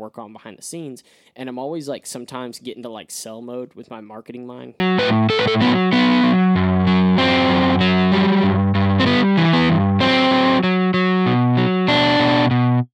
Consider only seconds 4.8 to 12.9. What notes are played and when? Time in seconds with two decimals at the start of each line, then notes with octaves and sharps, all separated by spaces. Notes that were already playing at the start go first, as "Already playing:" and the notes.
Already playing: F#3
4.98 A2 B4
5.29 A2 A4
5.39 B4
5.48 A4
5.61 F#3 B3
5.92 F#3 B3
6.23 F#3
6.56 F#2
6.87 F#3
7.18 F#2 C4
7.49 F#2
7.81 F#3
8.12 G3
8.43 G2
8.75 G2
9.00 C4
9.06 G3 B3
9.37 E3
9.53 B3
9.69 G2
10.00 F#3 C4
10.31 F#3
10.63 F#3
10.94 F#3
11.26 B2
11.57 F#3
11.88 B2 D4
12.19 B2
12.51 B2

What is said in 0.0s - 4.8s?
work on behind the scenes. And I'm always like sometimes getting to like sell mode with my marketing mind